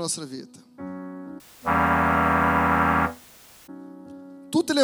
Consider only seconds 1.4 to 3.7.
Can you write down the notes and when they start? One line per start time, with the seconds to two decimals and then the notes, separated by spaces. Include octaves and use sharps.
1.64 E2 E3 G3 A#3 C#4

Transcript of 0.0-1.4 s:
nostra vita.